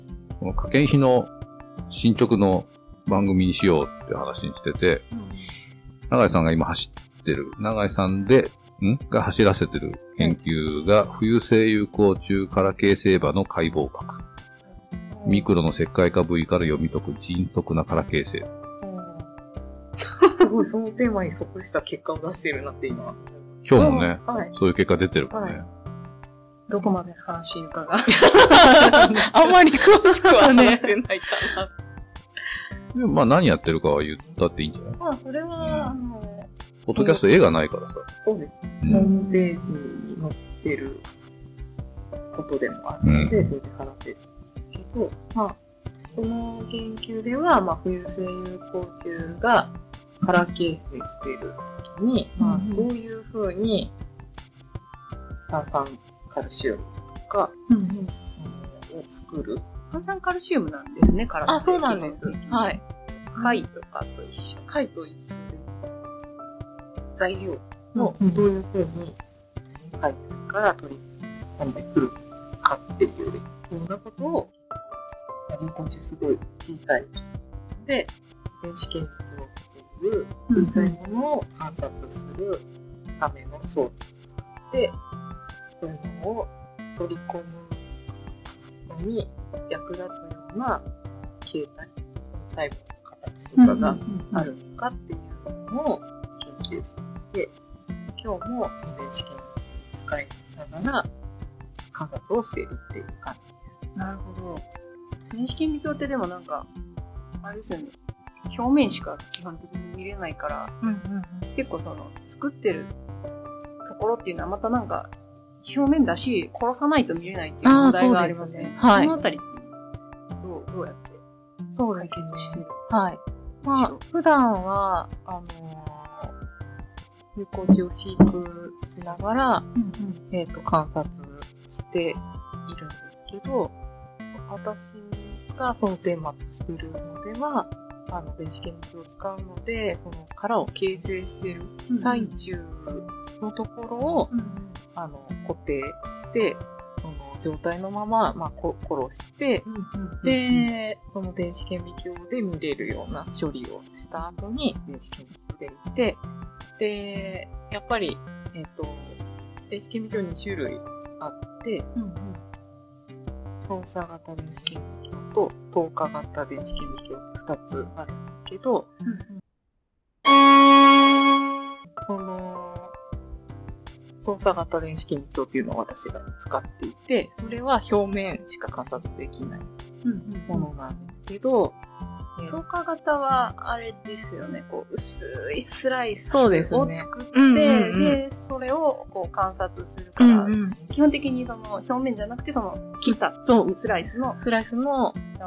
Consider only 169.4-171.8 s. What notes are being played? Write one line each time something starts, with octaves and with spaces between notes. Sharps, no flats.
C#4 C#6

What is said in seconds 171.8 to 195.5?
この操作型電子顕微鏡っていうのを私が使っていてそれは表面しか観察できないものなんですけど、うんうん 10型はあれですよね。こう薄いスライスを作ってで、それをこう観察するから、うんうん、基本的にその表面じゃなくてその切ったスライスのスライスの